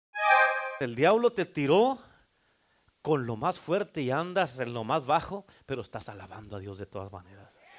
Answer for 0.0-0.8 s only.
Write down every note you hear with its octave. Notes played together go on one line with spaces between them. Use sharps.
C5 D#5 G5 G#5 D6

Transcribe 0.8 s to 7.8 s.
El diablo te tiró con lo más fuerte y andas en lo más bajo, pero estás alabando a Dios de todas maneras.